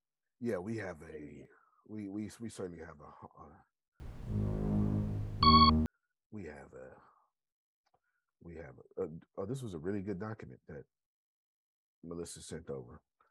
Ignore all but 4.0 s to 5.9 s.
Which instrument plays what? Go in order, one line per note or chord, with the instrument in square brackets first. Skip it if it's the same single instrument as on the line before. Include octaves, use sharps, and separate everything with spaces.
[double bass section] G#1 G#2
[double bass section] D#2 [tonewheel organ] C#6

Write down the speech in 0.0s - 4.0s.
yeah we have a we we, we certainly have a uh,